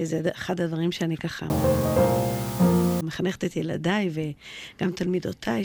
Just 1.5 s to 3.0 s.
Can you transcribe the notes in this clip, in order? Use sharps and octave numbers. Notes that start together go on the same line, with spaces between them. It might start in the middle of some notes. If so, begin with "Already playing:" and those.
Already playing: F1 D#2 D#3 A#3
C5
D#5
C2 A#2 A#3 C5
F2 F3 A#3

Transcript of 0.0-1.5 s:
זה אחד הדברים שאני ככה